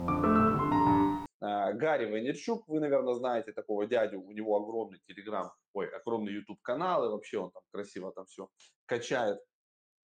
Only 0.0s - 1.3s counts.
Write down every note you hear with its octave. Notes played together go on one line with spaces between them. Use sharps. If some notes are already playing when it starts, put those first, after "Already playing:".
Already playing: F2
D3 D6
A3 E6
E6
G2
E6
D3 C6
G2 A#5
G2